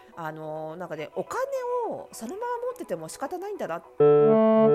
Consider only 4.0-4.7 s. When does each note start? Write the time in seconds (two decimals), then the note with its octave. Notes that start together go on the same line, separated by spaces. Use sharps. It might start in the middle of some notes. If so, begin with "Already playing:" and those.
Already playing: D3
4.22 A3
4.56 D3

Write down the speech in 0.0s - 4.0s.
あのー、なんかねお金をそのまま持ってても仕方ないんだなっ